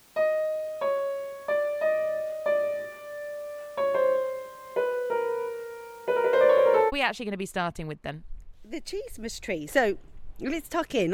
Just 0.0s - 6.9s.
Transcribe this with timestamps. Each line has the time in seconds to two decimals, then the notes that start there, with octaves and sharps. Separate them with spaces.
0.16 D#5
0.81 C#5
1.48 D5
1.81 D#5
2.46 D5
3.77 C#5
3.94 C5
4.76 B4
5.10 A#4
6.08 B4
6.16 A#4
6.24 B4
6.33 C5
6.41 D5
6.49 C#5
6.57 C5
6.65 A#4
6.74 A4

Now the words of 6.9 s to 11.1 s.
we actually going to be starting with then? The cheesemas tree. So let's tuck in.